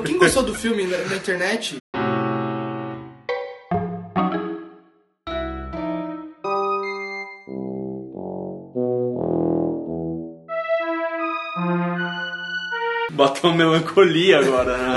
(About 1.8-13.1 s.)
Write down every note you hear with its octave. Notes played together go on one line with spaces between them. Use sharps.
A2 C3 C#4 F#4
B4 C#5 G5 B5
G#2 F3
F3 F#3 C#4 D#4
E4 G#4
C2 E4 F#4 E6
F3 D#4 E4 D5
G3 D#6
C7
C2
F#1
B2
E1
E2
E5
E4
D#6
F3
F#6
F#6
A#4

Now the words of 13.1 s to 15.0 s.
Bateu uma melancolia agora, né?